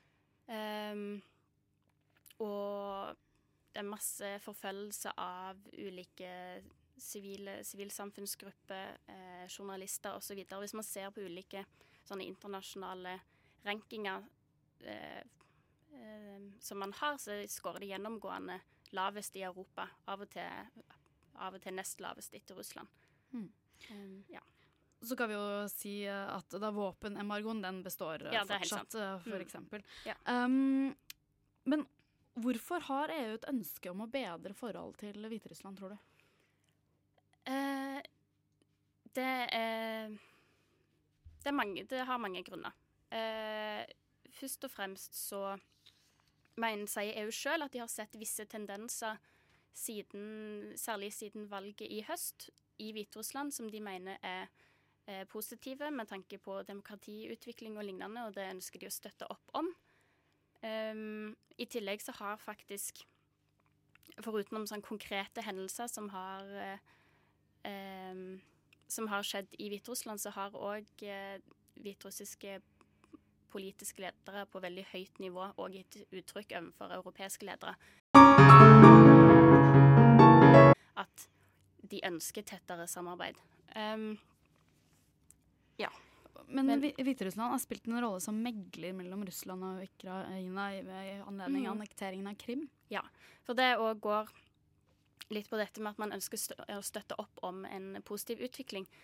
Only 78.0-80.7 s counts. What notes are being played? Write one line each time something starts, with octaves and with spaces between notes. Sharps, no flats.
C#4 A#5 D6
C#3
C#6 E6
A3
E3 A#5 D6
C#4
C#3
C#3
C#3
A#3
E3 A5 C#6
C#3
C#5 E5